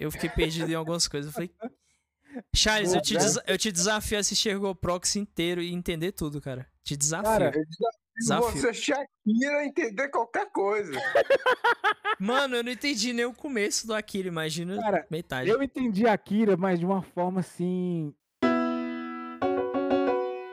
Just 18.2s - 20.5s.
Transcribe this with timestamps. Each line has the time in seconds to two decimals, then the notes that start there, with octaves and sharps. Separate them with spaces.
18.42 B3 E4
19.42 C#4 F#4
19.57 F#4 B4
19.74 C#4 F#4
19.90 C#4 F#4
20.07 F#4 B4